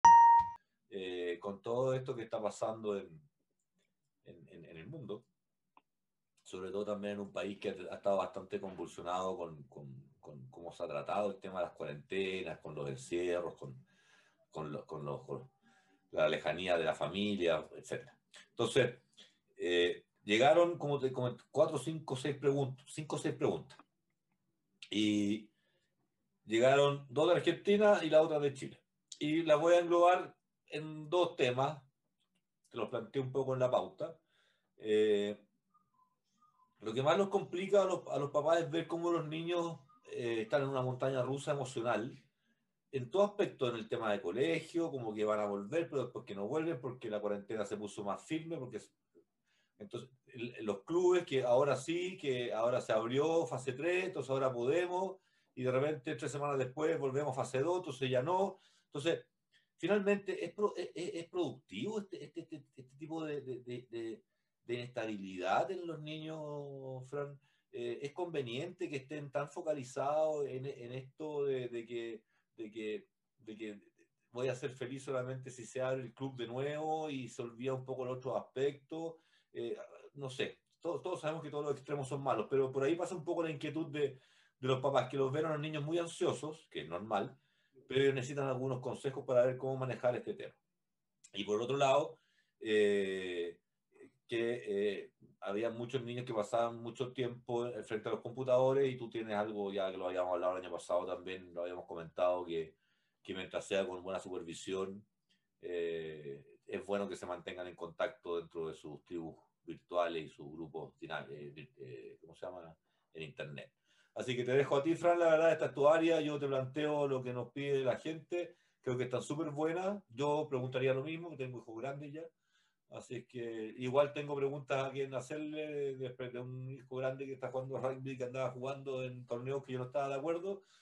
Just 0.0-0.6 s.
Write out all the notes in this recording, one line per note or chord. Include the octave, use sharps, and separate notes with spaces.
A#5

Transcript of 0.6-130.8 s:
eh, con todo esto que está pasando en, en, el mundo, sobre todo también en un país que ha, estado bastante convulsionado con, con, con, cómo se ha tratado el tema de las cuarentenas, con los encierros, con, con, con, los, la lejanía de la familia, etc. Entonces, eh, llegaron como, te, como cuatro, cinco, seis preguntas, cinco seis preguntas. Y llegaron dos de Argentina y la otra de Chile. Y las voy a englobar en dos temas, que los planteé un poco en la pauta. Eh, lo que más nos complica a los, a los, papás es ver cómo los niños eh, están en una montaña rusa emocional en todo aspecto, en el tema de colegio, como que van a volver, pero después que no vuelven porque la cuarentena se puso más firme, porque entonces los clubes que ahora sí, que ahora se abrió fase 3, entonces ahora podemos, y de repente tres semanas después volvemos a fase 2, entonces ya no. Entonces, finalmente, ¿es, es, productivo este, este, este, este tipo de, inestabilidad en los niños, Fran? Eh, ¿Es conveniente que estén tan focalizados en, en esto de que de que, de que voy a ser feliz solamente si se abre el club de nuevo y se olvida un poco el otro aspecto. Eh, no sé, todos, todos, sabemos que todos los extremos son malos, pero por ahí pasa un poco la inquietud de, de los papás, que los ven a los niños muy ansiosos, que es normal, pero ellos necesitan algunos consejos para ver cómo manejar este tema. Y por otro lado, eh, que eh, había muchos niños que pasaban mucho tiempo frente a los computadores y tú tienes algo ya que lo habíamos hablado el año pasado también, lo habíamos comentado, que, que mientras sea con buena supervisión, eh, es bueno que se mantengan en contacto dentro de sus tribus virtuales y sus grupos, eh, eh, ¿cómo se llama?, en Internet. Así que te dejo a ti, Fran, la verdad, esta es tu área, yo te planteo lo que nos pide la gente, creo que están súper buenas, yo preguntaría lo mismo, tengo hijos grandes ya, Así que igual tengo preguntas a quien hacerle después de un hijo grande que está jugando rugby, que andaba jugando en torneos que yo no estaba de acuerdo,